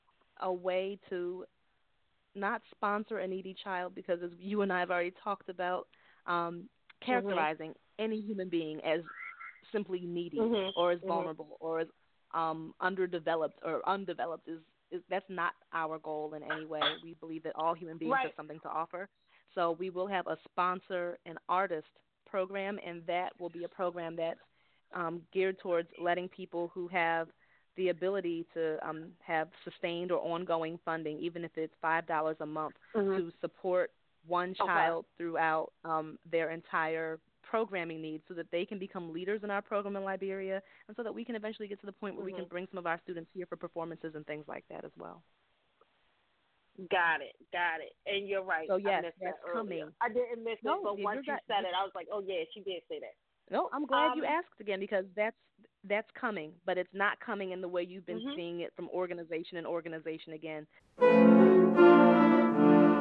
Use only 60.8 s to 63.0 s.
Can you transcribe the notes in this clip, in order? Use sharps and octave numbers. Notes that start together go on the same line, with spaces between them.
F3 A3 C#4 B4
F#4
F3 A#3 D4 F4
E4
D3 F3 A3 D4